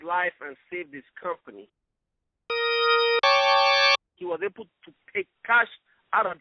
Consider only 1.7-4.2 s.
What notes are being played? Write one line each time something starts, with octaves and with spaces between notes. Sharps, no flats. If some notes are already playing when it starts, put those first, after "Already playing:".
A#4 D#6
C#5 G5 A5 C#6 D6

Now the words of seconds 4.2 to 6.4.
He was able to pay cash out of